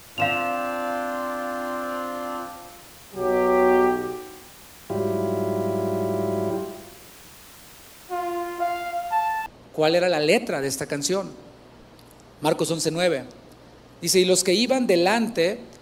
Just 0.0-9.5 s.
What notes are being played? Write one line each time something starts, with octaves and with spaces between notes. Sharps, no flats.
C4 D4 F4 F5 E7 F7
B1 B2 F#3 G4
G#2 F#3 G3 E4 F4 G4
F4
F5
A5